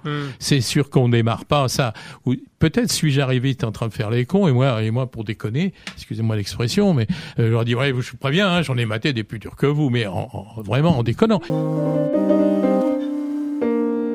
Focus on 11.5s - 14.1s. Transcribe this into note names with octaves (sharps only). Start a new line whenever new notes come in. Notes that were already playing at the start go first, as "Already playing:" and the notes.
Already playing: D#3 C4
D4
C4
D4
G3 D#4
D#4
D4
C4
D#4
D4
A#3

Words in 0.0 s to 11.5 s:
Hmm. C'est sûr qu'on démarre pas ça. Peut-être suis-je arrivé, en train de faire les cons, et moi, et moi pour déconner, excusez-moi l'expression, mais euh, je leur dis ouais, je vous préviens, hein, j'en ai maté des plus durs que vous, mais en, en- vraiment en déconnant.